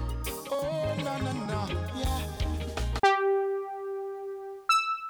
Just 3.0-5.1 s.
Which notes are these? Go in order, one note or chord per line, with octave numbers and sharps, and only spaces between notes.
G4
E6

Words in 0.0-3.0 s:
Oh na na na, yeah.